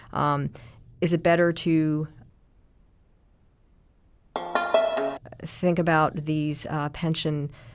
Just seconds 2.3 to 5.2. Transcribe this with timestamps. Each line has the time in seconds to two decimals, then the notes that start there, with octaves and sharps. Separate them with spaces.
4.36 F3
4.55 F4
4.74 E5
4.97 C#3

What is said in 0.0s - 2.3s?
Um, is it better to